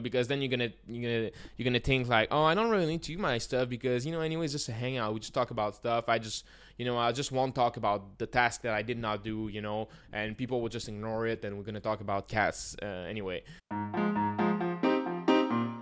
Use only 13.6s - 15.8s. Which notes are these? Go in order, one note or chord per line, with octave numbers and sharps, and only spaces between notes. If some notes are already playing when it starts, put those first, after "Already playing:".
G#2
F3 G#3
G#2
F3 G#3
F3
C4 D#4 G4
F3
C4 D#4 G4
A#2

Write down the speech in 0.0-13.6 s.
Because then you're gonna you're gonna you're gonna think like oh i don't really need to do my stuff because you know anyways just a hangout. We just talk about stuff. I just you know i just won't talk about the task that i did not do you know and people will just ignore it and we're gonna talk about cats uh, anyway